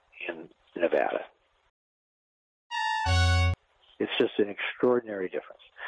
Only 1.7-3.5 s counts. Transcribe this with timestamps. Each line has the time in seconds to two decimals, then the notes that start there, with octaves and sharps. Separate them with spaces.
2.71 A5 A#5
3.06 F2 C#5 F#5